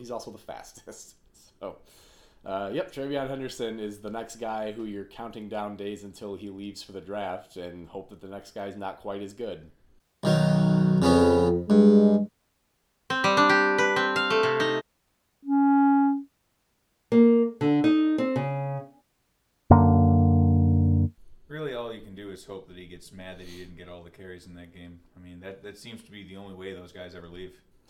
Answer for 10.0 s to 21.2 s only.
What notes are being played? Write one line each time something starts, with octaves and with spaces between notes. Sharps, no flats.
B1 D#3 F#3
F2 C#3 B3 C#4
G2 G#3
C4
G3
D4
G4
B4
C4
F5
A3
C3
D#4
C#4
A#3
D3
D#4
C4
C#3
F#2 D3 A#3